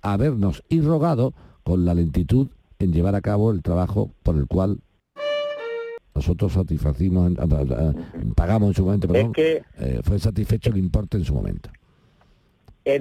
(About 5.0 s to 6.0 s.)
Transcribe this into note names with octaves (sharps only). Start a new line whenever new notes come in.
D5
A#4